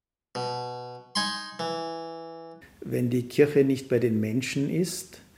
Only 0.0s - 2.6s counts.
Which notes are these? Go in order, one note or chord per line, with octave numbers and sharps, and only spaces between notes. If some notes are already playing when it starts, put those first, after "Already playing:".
B2
D#4 G#5 B5 C6
E3